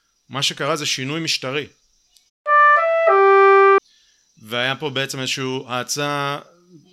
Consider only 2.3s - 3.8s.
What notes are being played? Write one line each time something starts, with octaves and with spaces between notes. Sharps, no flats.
D5
E5
G4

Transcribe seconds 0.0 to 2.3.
מה שקרה זה שינוי משטרי.